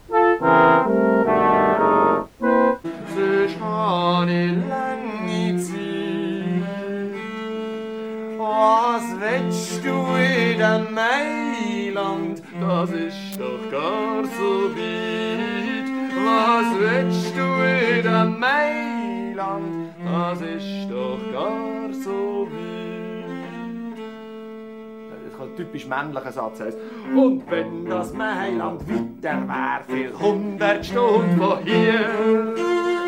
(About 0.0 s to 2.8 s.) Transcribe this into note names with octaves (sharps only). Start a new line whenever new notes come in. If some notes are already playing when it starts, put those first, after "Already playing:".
F4 A4
C#3 E3 B3 C4 G#4 A#4
G3 A3 C4 A#4
G2 B2 D#3 G3 A3
F#1 C3 G#3 A3 D#4 A#4
A#3 C4 E4 B4 C5